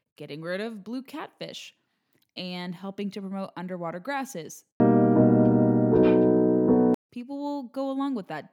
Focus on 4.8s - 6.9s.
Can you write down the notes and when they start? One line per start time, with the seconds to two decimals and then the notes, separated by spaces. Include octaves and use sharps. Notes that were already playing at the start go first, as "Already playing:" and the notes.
Already playing: B2 G3 A#3 D#4
5.15 B2 G3 A#3 D#4
5.91 F#3 B3 D#4 F#4 A4
6.68 F#3 B3 D#4 F#4 A4